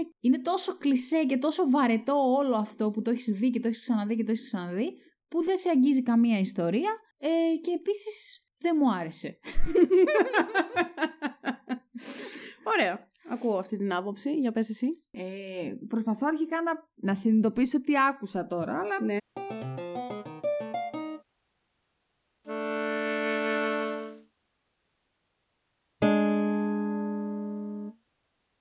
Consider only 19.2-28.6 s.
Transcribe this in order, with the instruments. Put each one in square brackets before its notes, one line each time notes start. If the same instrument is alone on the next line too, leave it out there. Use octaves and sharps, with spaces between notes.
[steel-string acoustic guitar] G4
A3
C3
F3
B3
G#3
D#3
D5
A3
F5
D#4
[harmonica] A3 D4
[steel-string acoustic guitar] G#3 D4